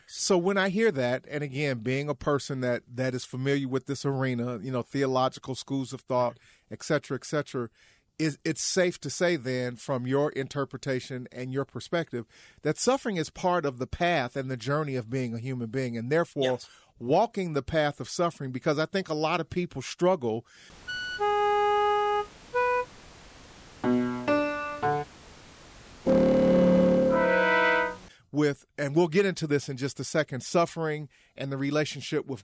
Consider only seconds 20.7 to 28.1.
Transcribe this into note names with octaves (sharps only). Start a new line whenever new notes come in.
F#6
G#4
B4
B2
D4
D3
D1 F#3 C5
D#4 E4 B4